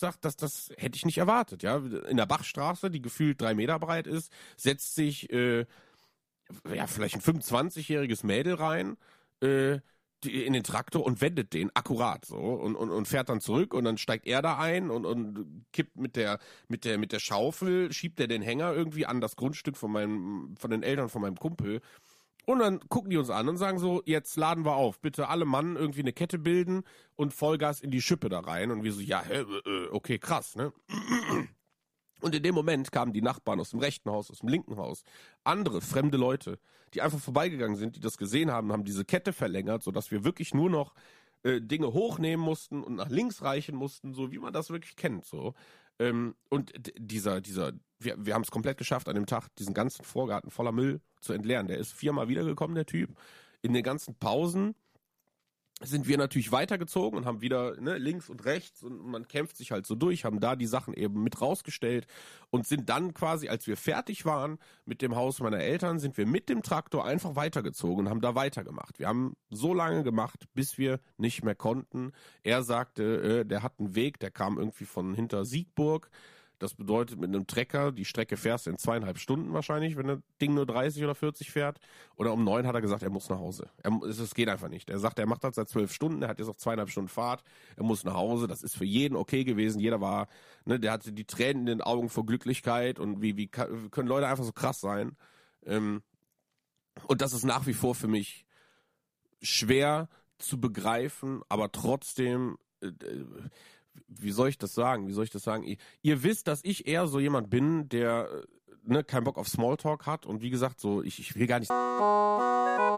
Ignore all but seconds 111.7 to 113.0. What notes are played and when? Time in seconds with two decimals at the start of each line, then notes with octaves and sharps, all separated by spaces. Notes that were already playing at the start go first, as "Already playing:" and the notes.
Already playing: B3 F#4
111.99 G#3
112.38 B3 F#4
112.66 C#5
112.77 G#3 B4